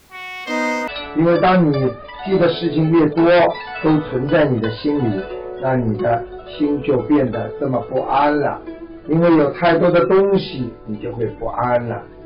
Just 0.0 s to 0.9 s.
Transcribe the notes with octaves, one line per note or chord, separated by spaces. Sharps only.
F#4
B3 D#4 C5